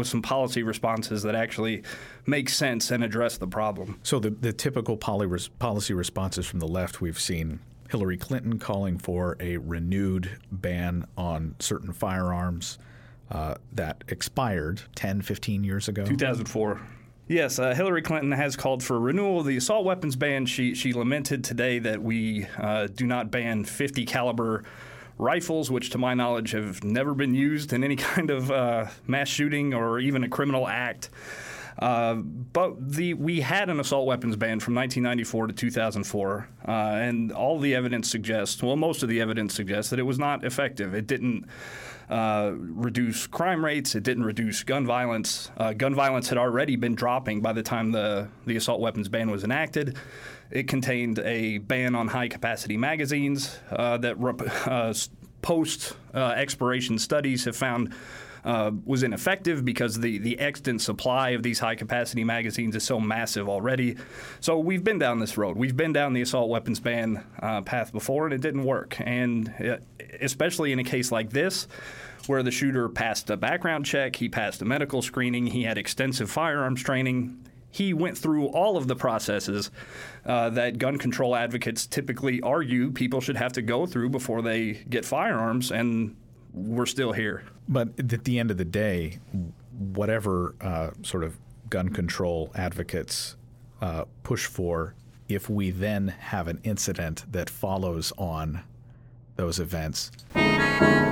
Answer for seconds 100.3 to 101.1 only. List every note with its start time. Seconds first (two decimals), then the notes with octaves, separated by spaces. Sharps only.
100.35 G1 F2 D#3 G#3 D#4
100.58 C#4
100.80 G1 F2 D#3 G#3 C#4